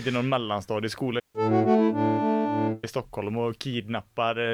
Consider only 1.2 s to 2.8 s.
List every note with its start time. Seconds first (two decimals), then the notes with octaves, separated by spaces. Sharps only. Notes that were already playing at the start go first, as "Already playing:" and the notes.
1.37 A2 A4
1.51 F#4
1.64 A3 F#4
1.78 E4
1.91 A2 D4
2.18 A3
2.46 A2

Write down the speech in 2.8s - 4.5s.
i Stockholm och kidnappar